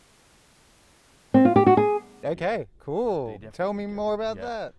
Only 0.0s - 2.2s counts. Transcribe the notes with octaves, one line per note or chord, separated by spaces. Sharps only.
C4
F4
G4
F#4
G#4